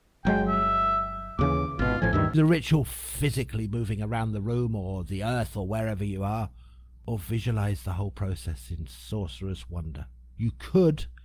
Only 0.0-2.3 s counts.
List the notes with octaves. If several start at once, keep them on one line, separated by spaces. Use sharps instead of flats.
G1 F#3 G#3 G5
E5
D#2 C#3 E3 D6
G#1 B2 F4
A1 A2 F3 G#5
D2 G2 D#3 E5